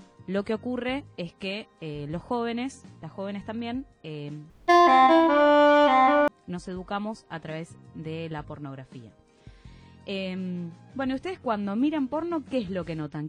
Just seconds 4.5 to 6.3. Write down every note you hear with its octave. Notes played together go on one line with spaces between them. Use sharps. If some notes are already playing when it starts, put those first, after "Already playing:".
F4
C4
E4
D4
C4
D4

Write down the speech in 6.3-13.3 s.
nos educamos a través de la pornografía. Eh, bueno, ustedes cuando miran porno, ¿qué es lo que notan?